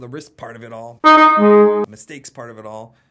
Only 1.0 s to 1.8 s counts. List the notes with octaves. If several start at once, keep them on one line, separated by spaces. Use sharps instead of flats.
D#4
D#4
G#3